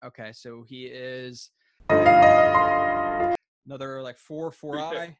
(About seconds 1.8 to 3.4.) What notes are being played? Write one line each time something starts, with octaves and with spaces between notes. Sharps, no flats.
G2 D3 F3 A3 D#4 D#5
F5
D#5
D#5
C6
F4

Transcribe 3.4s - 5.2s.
another like four four eye.